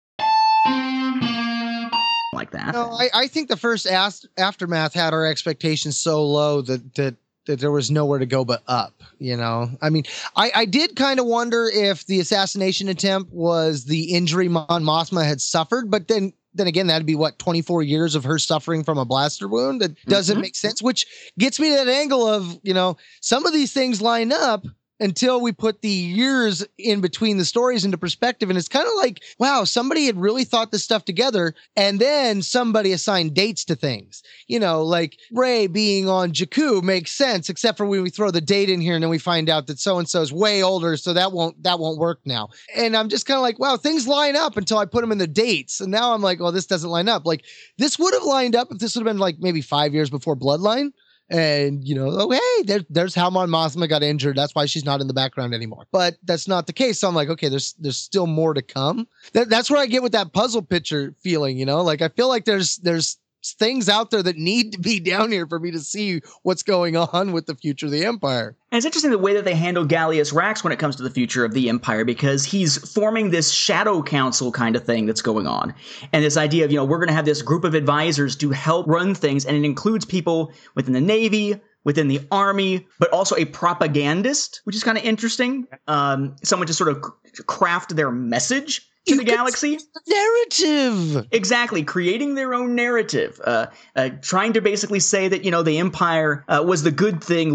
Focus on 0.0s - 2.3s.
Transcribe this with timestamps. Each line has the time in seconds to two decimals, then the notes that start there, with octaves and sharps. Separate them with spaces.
0.20 A5
0.66 C4
1.22 A#3
1.93 A#5